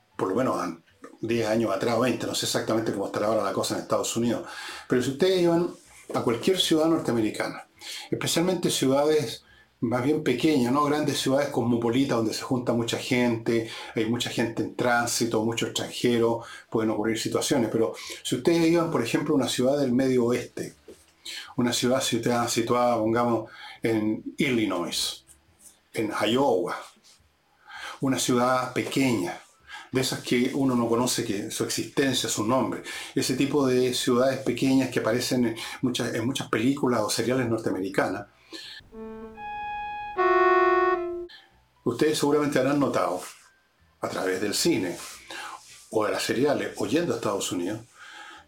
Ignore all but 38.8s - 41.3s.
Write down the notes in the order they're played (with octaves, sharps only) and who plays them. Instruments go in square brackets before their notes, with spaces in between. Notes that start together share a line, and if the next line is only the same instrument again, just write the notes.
[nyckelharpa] A3
G#5
[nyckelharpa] F4 E5 [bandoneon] F#4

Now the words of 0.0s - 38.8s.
por lo menos 10 años atrás, 20, no sé exactamente cómo estará ahora la cosa en Estados Unidos, pero si ustedes iban a cualquier ciudad norteamericana, especialmente ciudades más bien pequeñas, no grandes ciudades cosmopolitas donde se junta mucha gente, hay mucha gente en tránsito, mucho extranjero, pueden ocurrir situaciones, pero si ustedes iban, por ejemplo, a una ciudad del medio oeste, una ciudad situada, pongamos, en Illinois, en Iowa, una ciudad pequeña, de esas que uno no conoce que su existencia, su nombre. Ese tipo de ciudades pequeñas que aparecen en muchas, en muchas películas o seriales norteamericanas.